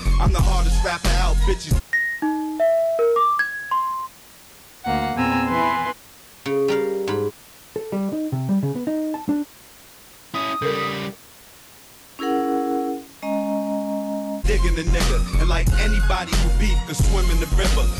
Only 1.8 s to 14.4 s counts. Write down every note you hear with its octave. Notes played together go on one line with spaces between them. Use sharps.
A#6
D#4
E5
A#4
D6
G#6
C6
D2 A#3 F#5
E2 A#2 C4 G#5 A#5 E6
E3 E4 B4 G#5 C6
C#3
G3 A#4 F5
G#2 B5
A4
G3
D#4
C3
G3
C#3
B3
D#4
A5
D4
C#4 E4 D#6
C#3 G3 A4 A#4
C#4 E4 G#4 A#4 F#5
G#3 C#4 D#5 A#5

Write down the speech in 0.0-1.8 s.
I'm the hardest rapper out, bitches